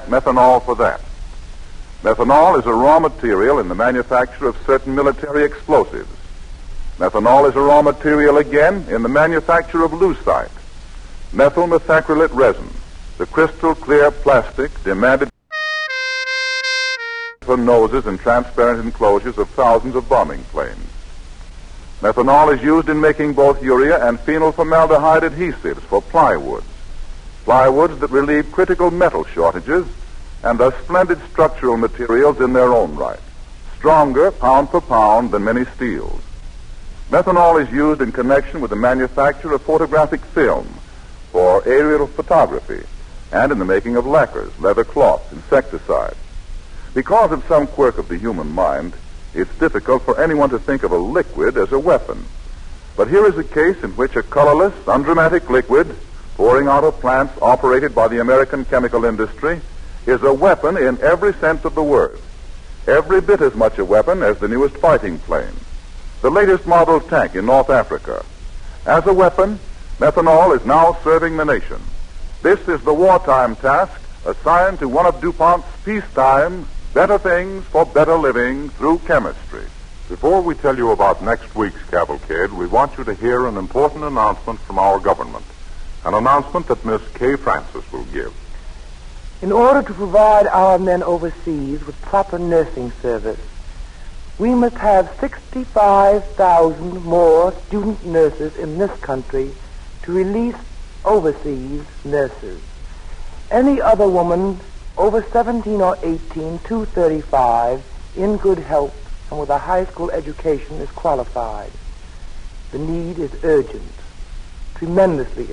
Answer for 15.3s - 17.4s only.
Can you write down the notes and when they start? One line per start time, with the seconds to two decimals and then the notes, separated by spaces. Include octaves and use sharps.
15.52 D#5
15.88 C5
16.26 C5
16.62 C5
16.98 A#4